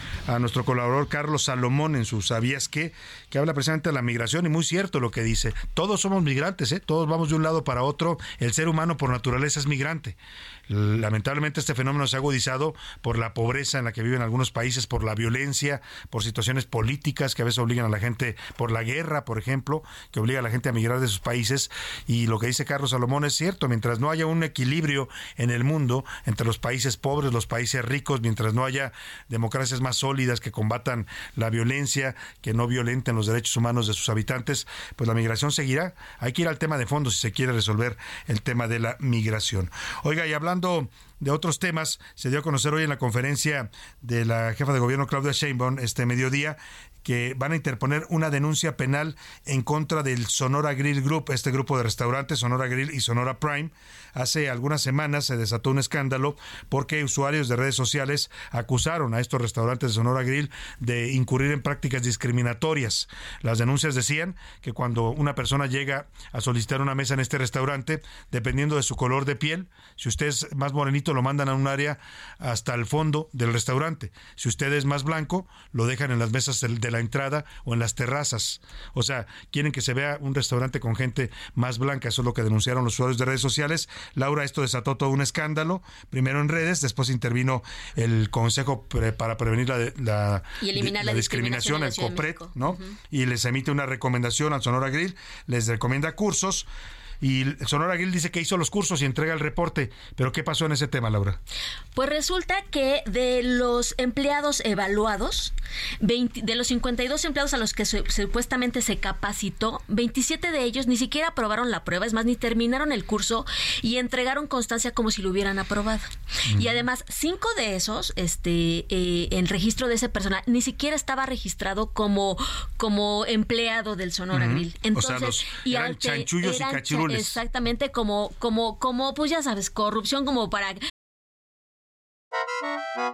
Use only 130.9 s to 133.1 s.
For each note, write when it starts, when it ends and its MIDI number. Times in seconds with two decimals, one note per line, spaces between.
132.33 132.42 70
132.33 132.42 72
132.33 132.42 76
132.33 132.42 78
132.33 132.42 82
132.33 132.42 83
132.47 132.59 71
132.47 132.59 83
132.47 132.59 84
132.47 132.59 88
132.47 132.59 89
132.63 132.75 62
132.63 132.75 76
132.63 132.75 82
132.63 132.75 85
132.76 132.96 76
132.76 132.96 79
132.97 133.07 59
132.97 133.07 66
132.97 133.07 77
132.97 133.07 80
132.97 133.07 83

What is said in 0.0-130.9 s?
a nuestro colaborador Carlos Salomón en su ¿Sabías qué? Que habla precisamente de la migración y muy cierto lo que dice. Todos somos migrantes, ¿eh? todos vamos de un lado para otro. El ser humano por naturaleza es migrante. Lamentablemente este fenómeno se ha agudizado por la pobreza en la que viven algunos países, por la violencia, por situaciones políticas que a veces obligan a la gente, por la guerra, por ejemplo, que obliga a la gente a migrar de sus países. Y lo que dice Carlos Salomón es cierto. Mientras no haya un equilibrio en el mundo entre los países pobres, los países ricos, mientras no haya democracias más sólidas que combatan la violencia, que no violenten los derechos humanos de sus habitantes, pues la migración seguirá. Hay que ir al tema de fondo si se quiere resolver el tema de la migración. Oiga, y hablando de otros temas, se dio a conocer hoy en la conferencia de la jefa de gobierno Claudia Sheinbaum este mediodía que van a interponer una denuncia penal en contra del Sonora Grill Group, este grupo de restaurantes Sonora Grill y Sonora Prime. Hace algunas semanas se desató un escándalo porque usuarios de redes sociales acusaron a estos restaurantes de Sonora Grill de incurrir en prácticas discriminatorias. Las denuncias decían que cuando una persona llega a solicitar una mesa en este restaurante, dependiendo de su color de piel, si usted es más morenito lo mandan a un área hasta el fondo del restaurante. Si usted es más blanco, lo dejan en las mesas de la entrada o en las terrazas. O sea, quieren que se vea un restaurante con gente más blanca. Eso es lo que denunciaron los usuarios de redes sociales. Laura, esto desató todo un escándalo. Primero en redes, después intervino el Consejo para Prevenir la, la, y eliminar la, discriminación, el COPRET, ¿no? Y les emite una recomendación al Sonora Grill, les recomienda cursos y Sonora Grill dice que hizo los cursos y entrega el reporte. Pero ¿qué pasó en ese tema, Laura? Pues resulta que de los empleados evaluados, de los 52 empleados a los que supuestamente se capacitó, 27 de ellos ni siquiera aprobaron la prueba, es más, ni terminaron el curso y entregaron constancia como si lo hubieran aprobado. Y además, cinco de esos, este, eh, en registro de ese personal, ni siquiera estaba registrado como, como empleado del Sonora Grill. Entonces, y eran chanchullos y Exactamente, como, como, como, pues ya sabes, corrupción como para,